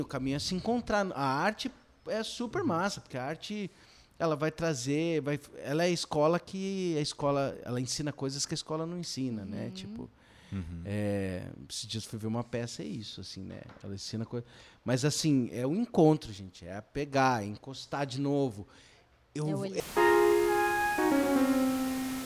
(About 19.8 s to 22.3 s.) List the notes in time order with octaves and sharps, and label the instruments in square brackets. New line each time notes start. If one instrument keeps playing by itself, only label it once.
[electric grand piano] F4 G#4 [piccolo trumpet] A#5
[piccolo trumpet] G#5
[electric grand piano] D#4 F#4
C#4
C#4
C4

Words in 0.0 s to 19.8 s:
O caminho é se encontrar. A arte é super massa, porque a arte ela vai trazer, vai, ela é a escola que a escola, ela ensina coisas que a escola não ensina, né? Tipo, Uhum. é, esses dias fui ver uma peça, é isso, assim, né? Ela ensina coisa. Mas assim, é o encontro, gente. É pegar, é encostar de novo. Eu, É